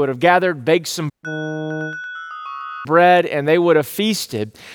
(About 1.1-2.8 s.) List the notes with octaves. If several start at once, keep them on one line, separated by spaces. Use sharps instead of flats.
D#3 F#6
F#6
F#6
F#6
F#6
E6
D#6
C#6
D#6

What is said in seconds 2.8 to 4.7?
bread, and they would have feasted,